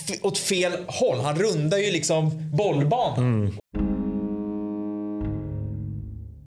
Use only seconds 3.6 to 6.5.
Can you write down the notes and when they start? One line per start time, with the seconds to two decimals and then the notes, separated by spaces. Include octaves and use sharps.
3.75 G#2 G3 C4
5.21 G#1 D2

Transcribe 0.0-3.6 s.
åt fel håll. Han rundar ju liksom bollbanan mm.